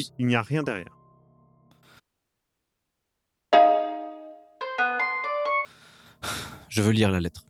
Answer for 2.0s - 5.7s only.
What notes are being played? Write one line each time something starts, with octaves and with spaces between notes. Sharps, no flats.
D#4 G#4 F5
C5
B3
C6
D5
C#6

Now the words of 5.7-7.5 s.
Je veux lire la lettre.